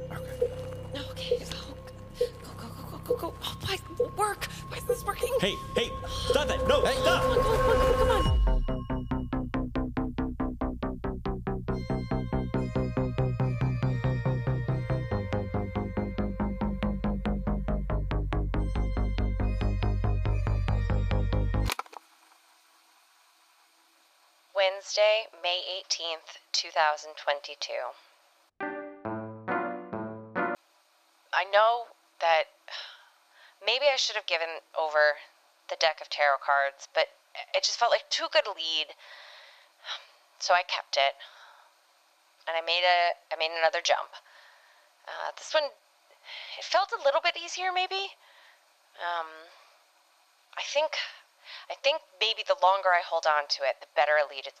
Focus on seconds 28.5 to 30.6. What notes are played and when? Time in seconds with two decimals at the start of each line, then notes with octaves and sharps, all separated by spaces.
28.60 D4 G4
29.05 A2
29.48 F#3 B3 D4 F4
29.93 A2
30.36 F#3 B3 D4 F4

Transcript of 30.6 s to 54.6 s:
I know that maybe I should have given over the deck of tarot cards, but it just felt like too good a lead. So I kept it. And I made a I made another jump. Uh, this one it felt a little bit easier maybe. Um I think I think maybe the longer I hold on to it, the better a lead it's